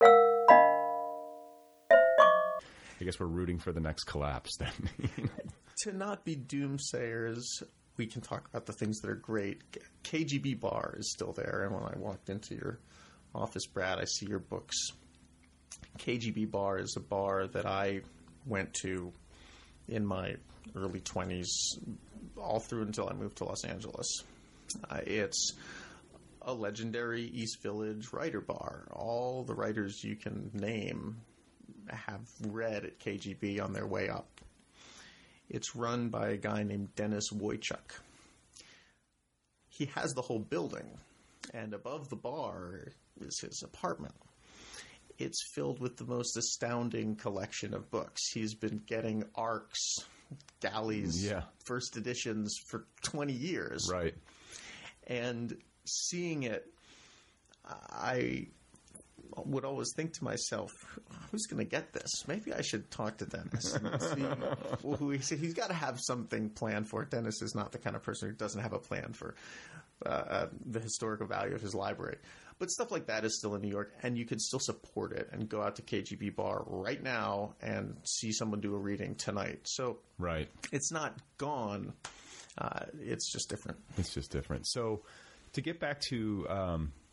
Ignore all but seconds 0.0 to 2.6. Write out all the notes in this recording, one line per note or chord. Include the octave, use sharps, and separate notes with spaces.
A#4 F5 F#5 E6
D4 D#5 F5 B5
C5 E5
D#5 C#6 D6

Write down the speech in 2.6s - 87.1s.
I guess we're rooting for the next collapse then. to not be doomsayers, we can talk about the things that are great. KGB Bar is still there, and when I walked into your office, Brad, I see your books. KGB Bar is a bar that I went to in my early 20s, all through until I moved to Los Angeles. Uh, it's a legendary East Village writer bar. All the writers you can name have read at KGB on their way up. It's run by a guy named Denis Woychuk. He has the whole building, and above the bar is his apartment. It's filled with the most astounding collection of books. He's been getting arcs, galleys, yeah. first editions for 20 years. Right. And seeing it, I would always think to myself, "Who's going to get this? Maybe I should talk to Denis." see he's got to have something planned for it. Denis is not the kind of person who doesn't have a plan for uh, uh, the historical value of his library. But stuff like that is still in New York, and you can still support it and go out to KGB Bar right now and see someone do a reading tonight. So, right, it's not gone. Uh, it's just different. It's just different. So to get back to um,